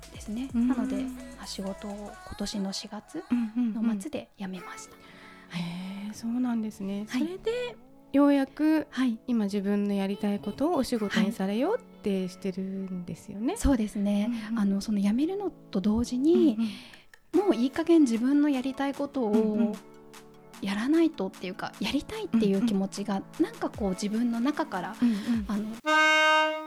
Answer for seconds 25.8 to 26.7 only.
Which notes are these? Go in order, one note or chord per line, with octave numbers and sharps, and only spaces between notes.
D#4